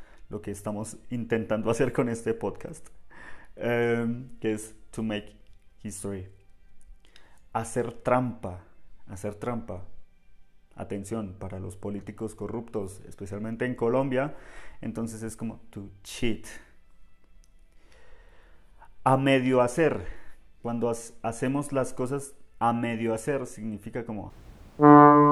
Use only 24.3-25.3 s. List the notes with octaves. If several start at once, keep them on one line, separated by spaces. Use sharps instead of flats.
D3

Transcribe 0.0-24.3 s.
lo que estamos intentando hacer con este podcast, em, que es to make history. Hacer trampa, hacer trampa. Atención, para los políticos corruptos, especialmente en Colombia, entonces es como to cheat. A medio hacer, cuando hacemos las cosas a medio hacer significa como